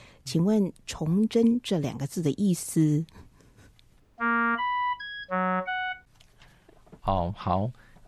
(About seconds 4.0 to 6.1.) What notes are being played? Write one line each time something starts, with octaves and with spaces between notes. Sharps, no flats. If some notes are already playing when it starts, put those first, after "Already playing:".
A#3
B5
G#6
F#3
F#5